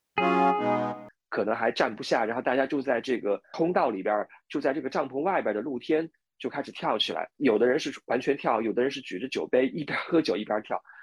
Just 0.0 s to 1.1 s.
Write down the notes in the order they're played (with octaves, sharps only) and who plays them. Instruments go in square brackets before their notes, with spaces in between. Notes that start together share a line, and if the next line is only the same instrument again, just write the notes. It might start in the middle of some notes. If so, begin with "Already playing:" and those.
[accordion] F#3 C#4 F4 [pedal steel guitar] G#4
[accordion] B2 G#3 B3 D#4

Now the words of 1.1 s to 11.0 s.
可能还站不下，然后大家就在这个通道里边，就在这个帐篷外边的露天就开始跳起来，有的人是完全跳，有的人是举着酒杯一边喝酒一边跳。